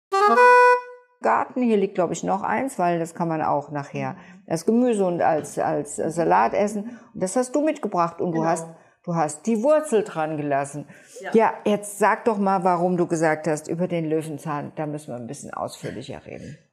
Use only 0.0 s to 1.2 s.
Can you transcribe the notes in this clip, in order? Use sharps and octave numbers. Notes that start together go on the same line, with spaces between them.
G4
G#4
A#3
B4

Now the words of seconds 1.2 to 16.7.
Garten. Hier liegt, glaube ich, noch eins, weil das kann man auch nachher als Gemüse und als, als Salat essen. Und das hast du mitgebracht und genau. du hast Du hast die Wurzel dran gelassen. Ja. ja, jetzt sag doch mal, warum du gesagt hast, über den Löwenzahn, da müssen wir ein bisschen ausführlicher reden.